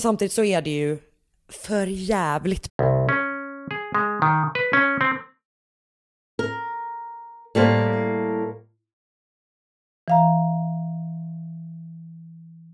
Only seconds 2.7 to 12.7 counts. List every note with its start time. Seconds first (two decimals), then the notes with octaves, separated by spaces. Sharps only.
2.79 C2
3.09 C#4
3.71 G#4
3.95 G#3
4.22 D#3
4.55 B4
4.73 C#4
5.01 C4
6.39 A#4
7.55 A2 G3 A#3 C5
10.08 E3 F5 A#5